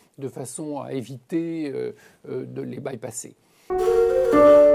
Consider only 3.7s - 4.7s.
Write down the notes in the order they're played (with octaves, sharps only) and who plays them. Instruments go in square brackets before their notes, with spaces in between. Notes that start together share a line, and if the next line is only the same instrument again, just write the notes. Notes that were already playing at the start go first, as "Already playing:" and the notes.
Already playing: [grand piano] F#4
[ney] A4
A#4
C5
A#4
[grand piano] D4 [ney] A4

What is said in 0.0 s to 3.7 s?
de façon à éviter euh, euh, de les bypasser.